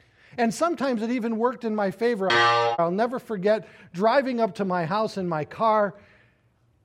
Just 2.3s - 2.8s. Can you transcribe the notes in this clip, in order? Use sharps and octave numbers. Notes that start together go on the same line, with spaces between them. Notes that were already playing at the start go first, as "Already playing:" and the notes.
Already playing: A#2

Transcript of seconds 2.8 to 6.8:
I'll never forget driving up to my house in my car.